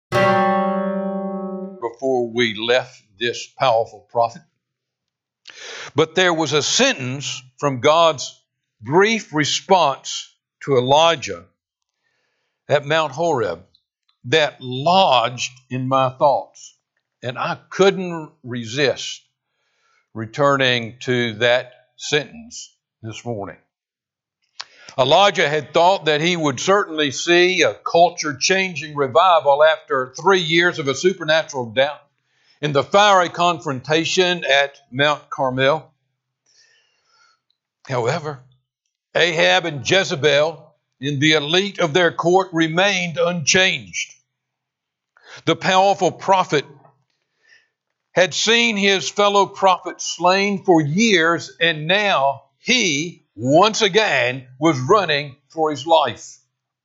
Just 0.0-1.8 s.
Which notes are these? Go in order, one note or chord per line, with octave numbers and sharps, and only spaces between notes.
F#3 G3